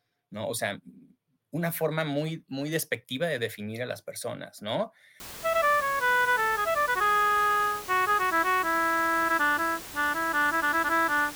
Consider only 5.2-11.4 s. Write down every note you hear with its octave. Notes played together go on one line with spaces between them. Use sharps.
E5
E5
D5
C#5
B4
B4
A4
G#4
E5
D5
B4
F#4
G#4
F#4
G#4
F#4
E4
F#4
E4
E4
D4
E4
D4
E4
D4
E4
D4
E4
D4
E4
D4